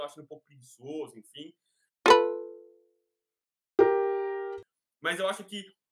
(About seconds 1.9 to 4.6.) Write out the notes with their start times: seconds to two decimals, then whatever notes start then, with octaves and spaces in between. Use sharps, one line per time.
2.06 F4 A4 B4
3.79 G4 A#4